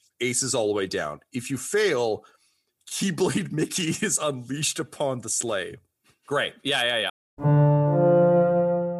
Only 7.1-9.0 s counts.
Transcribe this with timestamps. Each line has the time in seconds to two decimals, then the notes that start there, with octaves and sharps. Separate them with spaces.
7.40 D3
7.90 F3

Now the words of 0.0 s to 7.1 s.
aces all the way down. If you fail, Keyblade Mickey is unleashed upon the sleigh. great, yeah, yeah, yeah.